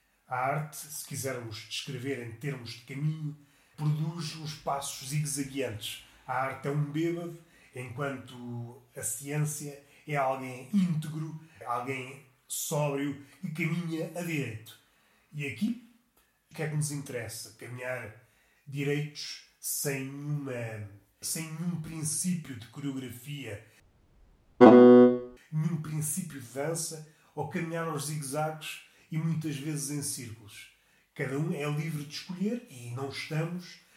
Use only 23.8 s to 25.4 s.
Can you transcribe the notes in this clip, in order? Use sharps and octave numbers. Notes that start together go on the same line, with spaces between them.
B2
A2
B2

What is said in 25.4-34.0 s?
nenhum princípio de dança, ou caminhar aos zigue-zagues e muitas vezes em círculos. Cada um é livre de escolher e não estamos,